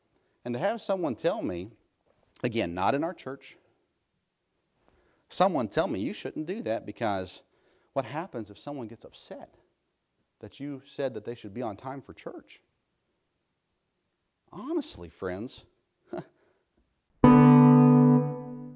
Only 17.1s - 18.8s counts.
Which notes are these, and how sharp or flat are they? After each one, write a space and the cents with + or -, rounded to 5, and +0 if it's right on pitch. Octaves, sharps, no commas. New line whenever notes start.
D3 +0 B3 +0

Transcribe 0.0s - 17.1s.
And to have someone tell me, again, not in our church, someone tell me you shouldn't do that because what happens if someone gets upset? that you said that they should be on time for church. Honestly, friends,